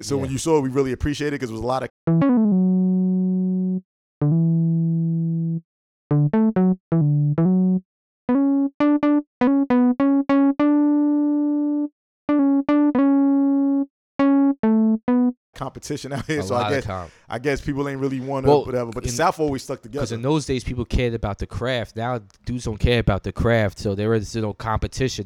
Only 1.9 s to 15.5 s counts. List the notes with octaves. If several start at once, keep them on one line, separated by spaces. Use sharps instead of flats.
E3
C#4
B3
A3
G#3
F#3
D3
E3
D3
A3
F#3
E3
D3
E3
F#3
B3
C#4
D4
D4
B3
C#4
B3
C#4
C#4
D4
D4
C#4
D4
B3
C#4
C#4
A3
B3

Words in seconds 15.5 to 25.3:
competition out here. A so lot I of guess. I guess people ain't really want to Well, whatever. But the in- South always stuck together. Because in those days, people cared about the craft. Now, dudes don't care about the craft, so there is no competition.